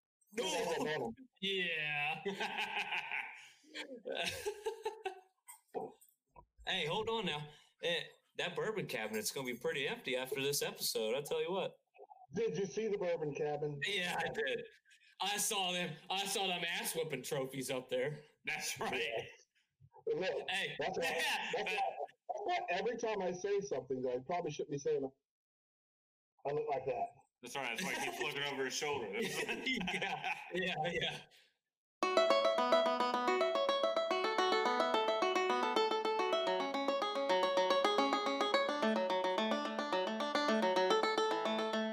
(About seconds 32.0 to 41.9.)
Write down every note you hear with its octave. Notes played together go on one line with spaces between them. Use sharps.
F#4
E5
C#5
E5
B3
E5
B3
B3
B3
F#4
E5
C#5
C#5
E5
E5
F#4
A4
F#4
A4
B3
E5
A4
E5
F#4
F#4
B3
A4
A4
A4
A4
F#4
E5
F#3
C#4
C#4
C#5
G#4
C#4
F#3
C#5
F#3
C#5
G#4
C#4
G#4
C#4
G#4
C#5
D4
A3
F#3
F#3
F#3
A3
D4
A3
D4
F#3
A3
D4
D4
A3
F#3
F#3
A4
A4
A4
E3
A3
A4
A3